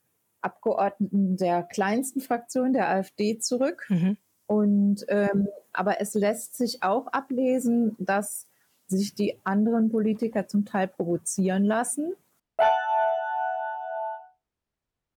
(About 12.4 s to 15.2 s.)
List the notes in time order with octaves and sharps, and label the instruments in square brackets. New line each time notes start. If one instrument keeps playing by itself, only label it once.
[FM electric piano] E5 F#5 A5 F#6